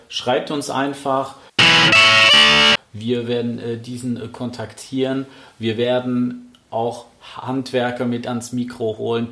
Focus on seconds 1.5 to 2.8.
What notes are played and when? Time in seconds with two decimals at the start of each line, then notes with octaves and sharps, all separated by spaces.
1.59 B1 E3
1.93 C#5 E5
2.30 A3 D5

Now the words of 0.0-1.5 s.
Schreibt uns einfach.